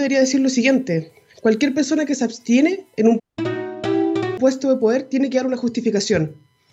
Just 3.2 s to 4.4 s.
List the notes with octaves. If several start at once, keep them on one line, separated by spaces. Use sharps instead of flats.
E4
D#4 F#4
E4 G4
G4
F#4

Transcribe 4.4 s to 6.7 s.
puesto de poder tiene que dar una justificación.